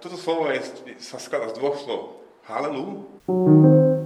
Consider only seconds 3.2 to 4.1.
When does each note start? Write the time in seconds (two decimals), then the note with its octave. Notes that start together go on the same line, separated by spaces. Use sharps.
3.28 F#3
3.46 D#3
3.63 C4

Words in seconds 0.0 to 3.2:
toto slovo je, sa skladá z dvoch slov. Halelu,